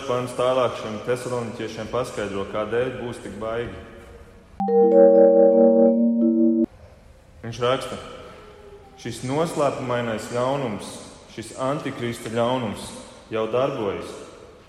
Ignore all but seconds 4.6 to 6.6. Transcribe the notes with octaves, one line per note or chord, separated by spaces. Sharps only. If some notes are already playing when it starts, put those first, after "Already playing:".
Already playing: G3 G5
A#4
A#3 E4
C#5
G3 D5
A#3 E4
A#3
E4